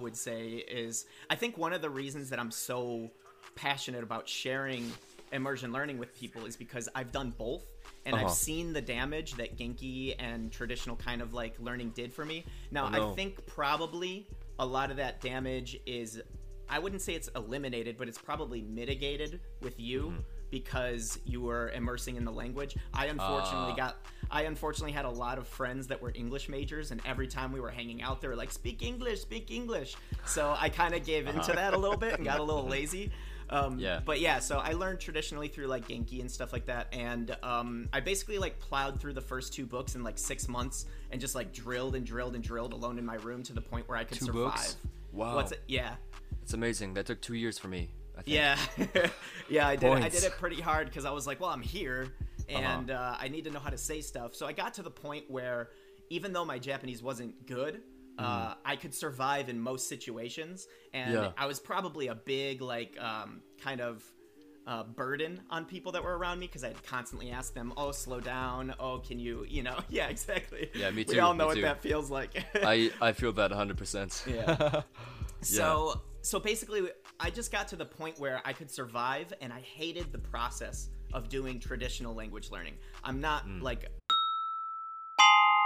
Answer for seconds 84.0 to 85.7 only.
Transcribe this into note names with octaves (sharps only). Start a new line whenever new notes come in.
E6
G#5 A5 C6 D#6 C7 F7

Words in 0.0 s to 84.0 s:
would say is. I think one of the reasons that I'm so passionate about sharing immersion learning with people is because I've done both and Uh-huh. I've seen the damage that Genki and traditional kind of like learning did for me. Now, Oh, no. I think probably a lot of that damage is I wouldn't say it's eliminated, but it's probably mitigated with you Mm-hmm. because you were immersing in the language. I unfortunately Ah. got I unfortunately had a lot of friends that were English majors and every time we were hanging out they were like speak English, speak English. So I kind of gave into that a little bit and got a little lazy. Um, Uh-huh. Yeah. But yeah, so I learned traditionally through like Genki and stuff like that, and um, I basically like plowed through the first two books in like six months and just like drilled and drilled and drilled alone in my room to the point where I could Two survive. books? Wow. What's it? Yeah. It's amazing. That took two years for me. I think. Yeah, yeah, I did. I did it pretty hard because I was like, well, I'm here, and uh I need to know how to say stuff. So I got to the point where, even though my Japanese wasn't good, uh, I could survive in most situations, and Yeah. I was probably a big like um, kind of. Uh, burden on people that were around me because I'd constantly ask them, "Oh, slow down. Oh, can you, you know?" Yeah, exactly. Yeah, me too. We all know what too. that feels like. I I feel that 100%. Yeah. So so basically I just got to the point where I could survive and I hated the process of doing traditional language learning. I'm not Mm. like